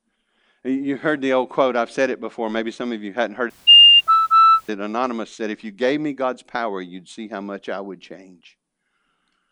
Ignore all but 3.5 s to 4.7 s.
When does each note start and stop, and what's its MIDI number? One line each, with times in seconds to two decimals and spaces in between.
3.68 3.99 101
4.08 4.25 88
4.31 4.55 88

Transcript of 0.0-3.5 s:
You heard the old quote, I've said it before, maybe some of you hadn't heard